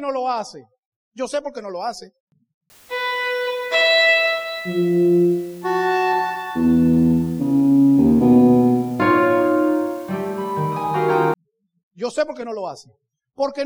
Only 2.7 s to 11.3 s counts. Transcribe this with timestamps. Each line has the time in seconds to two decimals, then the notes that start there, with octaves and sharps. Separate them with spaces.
2.90 B4
3.71 E5
4.66 F3
5.64 F#4 A5
6.55 E2
7.40 C#3
7.98 D#2
8.20 B2
9.00 D#4 F4 C#5
10.08 G3 A3 G4
10.38 B5
10.56 D#3
10.72 G#5 D#6
10.94 F#4 G4 A#4 F5
11.08 C#4 F4 G#4 A4 G5 A#5